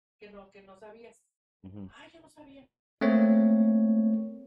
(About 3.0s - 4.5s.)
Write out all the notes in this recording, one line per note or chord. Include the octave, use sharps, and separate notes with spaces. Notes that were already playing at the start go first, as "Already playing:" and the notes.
A3 A#3 C4 C#5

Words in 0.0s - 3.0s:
que no, que no sabías. Ay, yo no sabía.